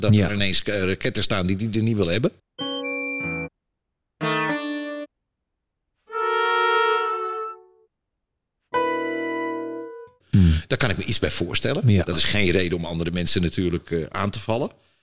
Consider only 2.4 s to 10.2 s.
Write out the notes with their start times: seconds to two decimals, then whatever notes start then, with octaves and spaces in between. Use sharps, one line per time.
2.59 C#4 B4 G7
2.83 D7
3.20 E2 A3
4.21 D#3 A3
4.49 D4
6.13 F#4 A4 A#4 E6
8.74 B2 D4 E4 A#4 B4 B5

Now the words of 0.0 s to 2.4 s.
Dat Ja. er ineens raketten staan die hij er niet wil hebben.